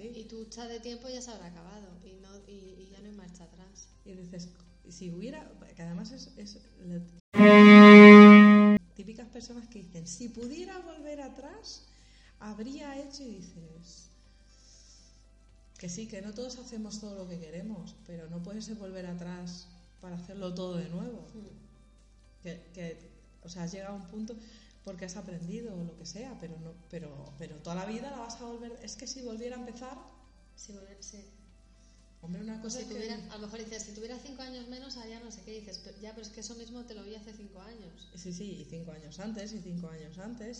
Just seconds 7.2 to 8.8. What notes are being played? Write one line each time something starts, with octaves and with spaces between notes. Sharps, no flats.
G#3